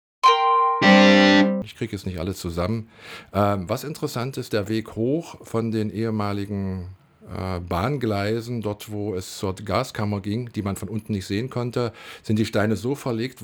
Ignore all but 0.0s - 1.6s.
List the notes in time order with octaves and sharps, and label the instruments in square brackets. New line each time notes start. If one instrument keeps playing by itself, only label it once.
[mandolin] A#4 G5 C6
[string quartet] G3 C4 [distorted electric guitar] D4 G4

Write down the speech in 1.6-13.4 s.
Ich kriege es nicht alle zusammen. Ähm, was interessant ist, der Weg hoch von den ehemaligen äh, Bahngleisen, dort wo es zur Gaskammer ging, die man von unten nicht sehen konnte, sind die Steine so verlegt